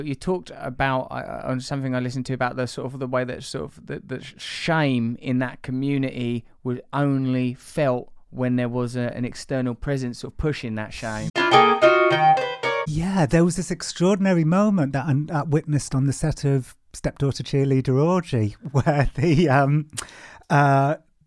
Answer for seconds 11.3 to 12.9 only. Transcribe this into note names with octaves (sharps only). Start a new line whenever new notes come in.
D4 E4 F4
A#3 G#4 A4 G5
D#4 F4 F#4
D#3 G5
B4 C5
A#4 C#5 D5